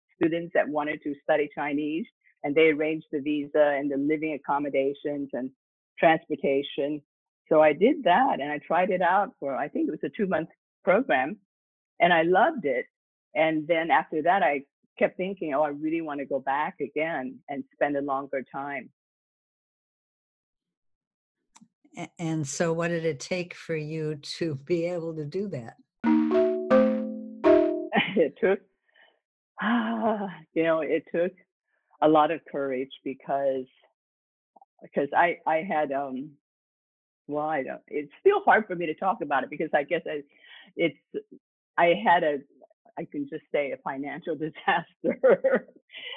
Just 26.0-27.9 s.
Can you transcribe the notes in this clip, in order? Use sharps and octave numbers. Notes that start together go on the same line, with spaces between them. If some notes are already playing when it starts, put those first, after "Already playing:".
A#3 D#4
F#4 E5
A3 C4 C5 D6
D#4 F4 G4 D#5 E5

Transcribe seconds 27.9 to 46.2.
it took, ah, you know, it took a lot of courage because because I I had um well I don't it's still hard for me to talk about it because I guess I, it's I had a I can just say a financial disaster.